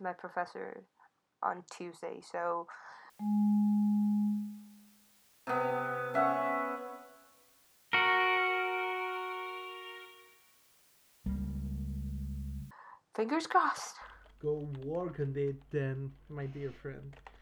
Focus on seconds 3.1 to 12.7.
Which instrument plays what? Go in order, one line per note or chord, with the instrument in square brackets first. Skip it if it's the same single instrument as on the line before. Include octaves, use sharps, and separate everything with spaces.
[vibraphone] G#3
[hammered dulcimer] C3 B3
C#4 E5 F#5 C#6
[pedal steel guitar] F#4 A#4
[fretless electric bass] C#2 G3 A#3